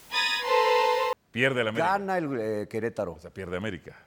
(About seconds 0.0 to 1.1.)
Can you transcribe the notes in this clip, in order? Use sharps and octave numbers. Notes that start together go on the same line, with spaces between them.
A#5 B5 D#6 G#6 A6
A4 B4 C5 A5 A#5 C6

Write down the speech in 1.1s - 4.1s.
Pierde el América. gana el eh, Querétaro. O sea, pierde América.